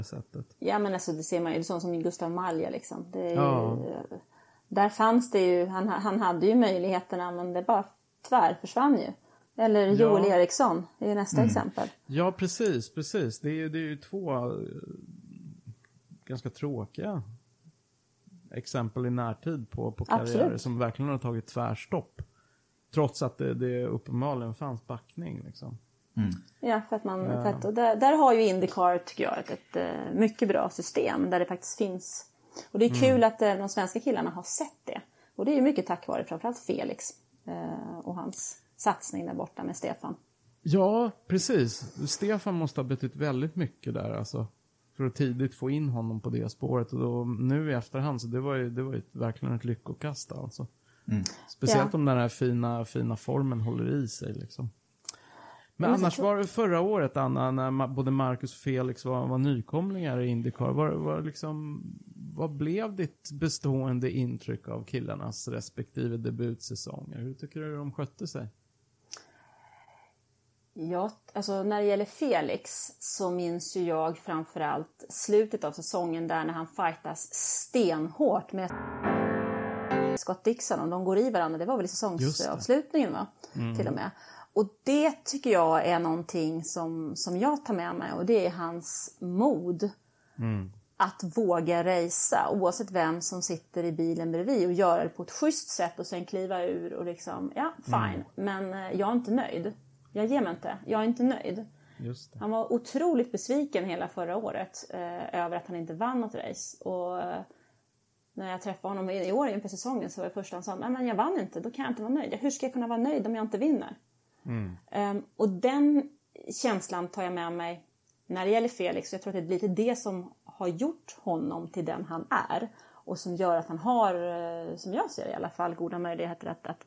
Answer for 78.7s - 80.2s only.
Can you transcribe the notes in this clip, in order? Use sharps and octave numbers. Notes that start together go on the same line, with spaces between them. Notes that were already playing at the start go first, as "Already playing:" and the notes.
Already playing: E1 D2 C3
A1 G2 E3 A3 C4
D3 G3 C4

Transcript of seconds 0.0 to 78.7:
sättet. Ja men alltså det ser man ju, det är sånt som Gustav Malja liksom. Är ju, Ja. Där fanns det ju, han, han hade ju möjligheterna men det bara tvär försvann ju. Eller Joel Ja. Eriksson är nästa exempel. Ja, precis, precis. Det är, det är ju två eh, ganska tråkiga exempel i närtid på, på karriärer Absolut. som verkligen har tagit tvärstopp. Trots att det, det uppenbarligen fanns backning. Liksom. Ja, för att man, för att, och där, där har ju Indycar, tycker jag, ett, ett eh, mycket bra system där det faktiskt finns. Och det är kul att eh, de svenska killarna har sett det. Och det är ju mycket tack vare framförallt Felix eh, och hans satsning där borta med Stefan. Ja, precis. Stefan måste ha betytt väldigt mycket där alltså. För att tidigt få in honom på det spåret. Och då, nu i efterhand så det var ju, det var ju ett, verkligen ett lyckokast alltså. Speciellt Ja. om den här fina, fina formen håller i sig liksom. Men så annars var det förra året, Anna, när både Marcus och Felix var, var nykomlingar i Indycar. Var, var liksom, vad blev ditt bestående intryck av killarnas respektive debutsäsonger? Hur tycker du de skötte sig? Ja, alltså när det gäller Felix så minns ju jag framförallt slutet av säsongen där när han fightas stenhårt med